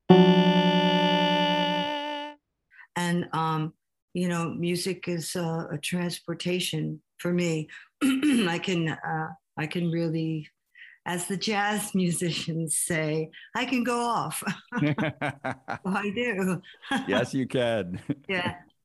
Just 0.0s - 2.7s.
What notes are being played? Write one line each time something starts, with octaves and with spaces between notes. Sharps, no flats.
F3 F#3 D4 F#4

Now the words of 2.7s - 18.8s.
and um, you know, music is a, a transportation for me. I can uh, I can really as the jazz musicians say, I can go off. I do. yes, you can. yeah.